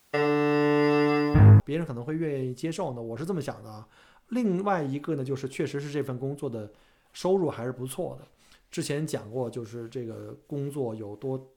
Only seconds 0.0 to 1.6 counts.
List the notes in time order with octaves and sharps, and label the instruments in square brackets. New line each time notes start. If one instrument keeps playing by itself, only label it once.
[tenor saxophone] D3
[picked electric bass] G#2 D#3